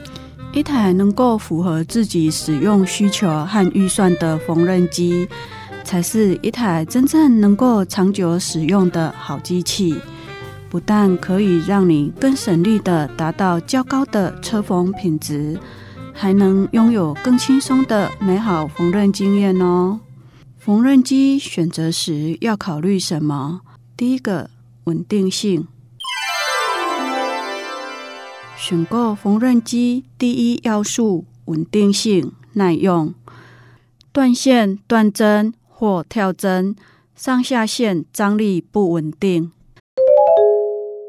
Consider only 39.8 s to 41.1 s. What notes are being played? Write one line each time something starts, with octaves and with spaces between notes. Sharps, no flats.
C5
D5
G#5
E5
G#4